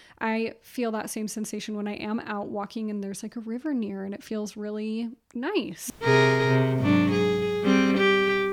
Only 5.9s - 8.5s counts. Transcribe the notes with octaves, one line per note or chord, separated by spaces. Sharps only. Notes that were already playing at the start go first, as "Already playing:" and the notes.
C3 G#4 A#4
C3
G#2 F#3 D4
G#4
G3 C4
G4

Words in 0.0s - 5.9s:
I feel that same sensation when I am out walking and there's like a river near and it feels really nice.